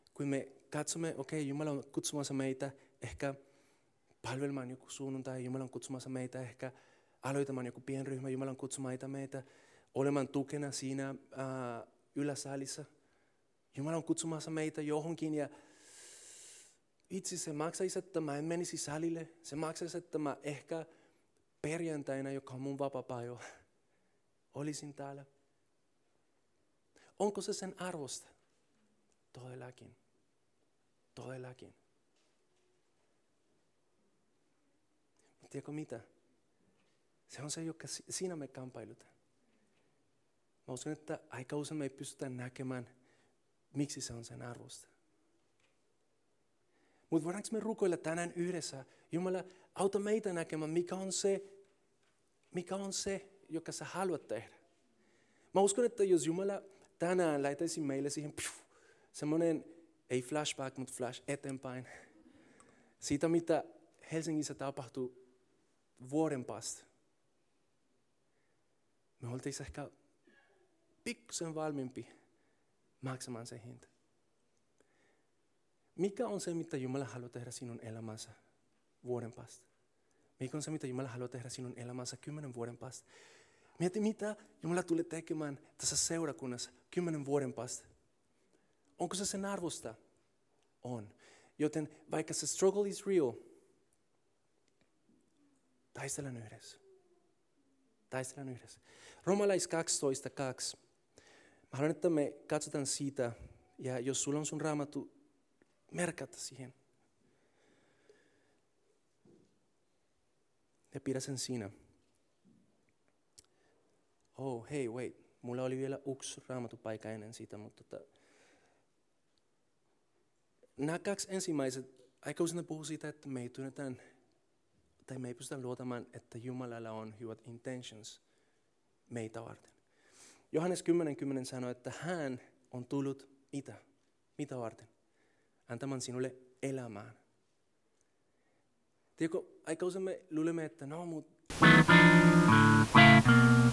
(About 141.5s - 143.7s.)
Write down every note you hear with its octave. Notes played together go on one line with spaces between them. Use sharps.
D#3 E3 F#3 A3 B3 D#4
E3 F3 D4 D#4
A2 D3
A2 C#3 A3 E4 C#5 F5
B2 A#3